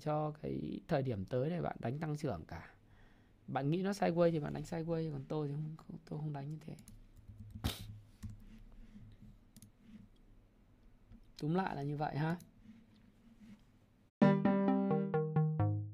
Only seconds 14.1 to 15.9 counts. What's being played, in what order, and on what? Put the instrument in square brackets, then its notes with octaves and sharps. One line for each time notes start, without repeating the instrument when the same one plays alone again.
[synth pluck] D#3 [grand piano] G3
[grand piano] G3 [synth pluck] C4
[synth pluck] C4
D#3
D#3
D#3
G#2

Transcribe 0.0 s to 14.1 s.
cho cái thời điểm tới để bạn đánh tăng trưởng cả. Bạn nghĩ nó sideways thì bạn đánh sideways, còn tôi thì không tôi không đánh như thế. Túm lại là như vậy ha.